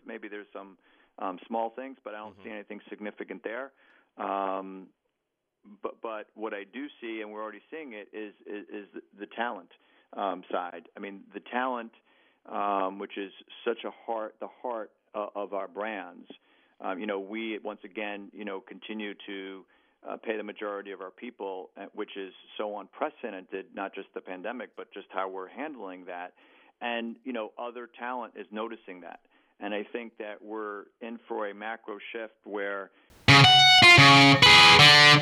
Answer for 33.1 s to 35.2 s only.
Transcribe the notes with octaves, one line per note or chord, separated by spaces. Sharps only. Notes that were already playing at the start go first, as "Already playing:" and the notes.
C#3
F#5
F4
C#3
G#4 B4
D3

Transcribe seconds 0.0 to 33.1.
Maybe there's some um, small things, but I don't mm-hmm. see anything significant there. Um, but but what I do see, and we're already seeing it, is is, is the, talent um, side. I mean, the talent, um, which is such a heart, the heart uh, of our brands. Um, you know, we once again, you know, continue to uh, pay the majority of our people, uh, which is so unprecedented. Not just the pandemic, but just how we're handling that. And you know, other talent is noticing that. And I think that we're in for a macro shift where